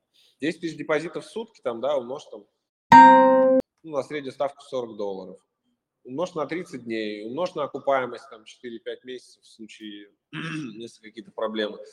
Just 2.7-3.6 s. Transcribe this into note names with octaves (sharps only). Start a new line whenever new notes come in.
C4 A#5